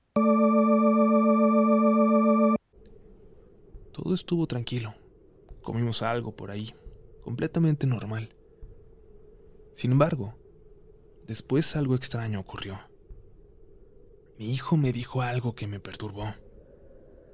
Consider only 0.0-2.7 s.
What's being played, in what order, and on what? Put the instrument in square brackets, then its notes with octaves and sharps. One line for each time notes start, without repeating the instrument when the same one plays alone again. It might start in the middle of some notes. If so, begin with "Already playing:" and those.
[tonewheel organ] A3 D5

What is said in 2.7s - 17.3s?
Todo estuvo tranquilo. Comimos algo por ahí, completamente normal. Sin embargo, después algo extraño ocurrió. Mi hijo me dijo algo que me perturbó.